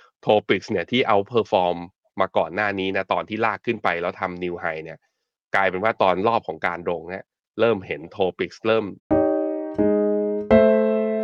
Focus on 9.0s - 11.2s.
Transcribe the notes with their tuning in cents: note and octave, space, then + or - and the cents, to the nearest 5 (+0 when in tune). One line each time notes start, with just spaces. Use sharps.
D#4 +0 G4 +0 C#5 +30
G#3 +0 D#4 +0
A3 -15 C5 +0 E5 +0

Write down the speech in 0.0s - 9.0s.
TOPIX เนี่ยที่ outperform มาก่อนหน้านี้นะตอนที่ลากขึ้นไปแล้วทำ new high เนี่ย กลายเป็นว่าตอนรอบของการลงเนี่ย เริ่มเห็น TOPIX เริ่ม